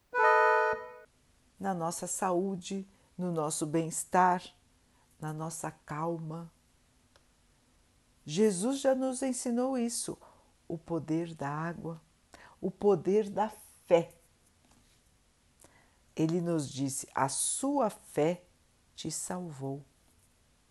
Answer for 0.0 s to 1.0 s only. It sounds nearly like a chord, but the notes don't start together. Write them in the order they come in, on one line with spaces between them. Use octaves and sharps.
B4 A4 D#5